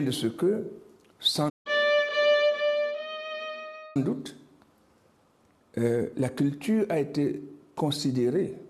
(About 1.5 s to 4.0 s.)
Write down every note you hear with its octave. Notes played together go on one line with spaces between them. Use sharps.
D5
D5
D5
D#5